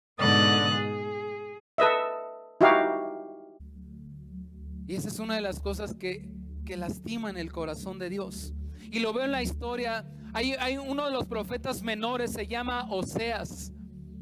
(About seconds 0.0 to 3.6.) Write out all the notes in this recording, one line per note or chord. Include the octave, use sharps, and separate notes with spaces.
G#2 B2 D3 D#6 F#6 A6
G#4
A4 B4 D#5 E5
D#4 E4 F#4 G4 F5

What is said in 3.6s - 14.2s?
Y esa es una de las cosas que que lastiman el corazón de Dios. Y lo veo en la historia. Hay, uno de los profetas menores, se llama Oseas.